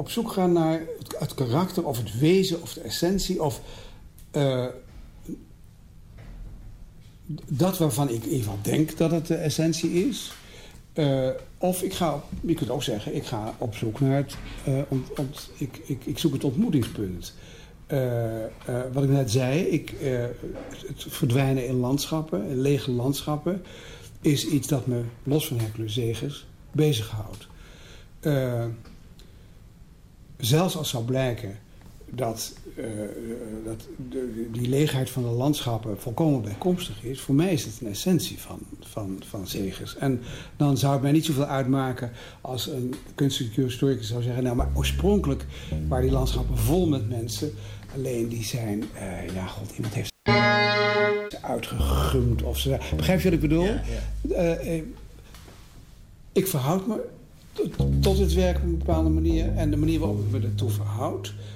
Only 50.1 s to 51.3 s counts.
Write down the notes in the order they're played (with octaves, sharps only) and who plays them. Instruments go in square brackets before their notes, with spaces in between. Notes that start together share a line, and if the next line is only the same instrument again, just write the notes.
[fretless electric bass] A#2 [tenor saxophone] G#3 [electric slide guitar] G#4